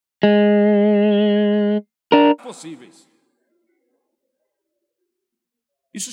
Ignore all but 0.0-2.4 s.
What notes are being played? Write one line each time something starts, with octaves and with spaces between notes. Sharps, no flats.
G#3
D4 A#4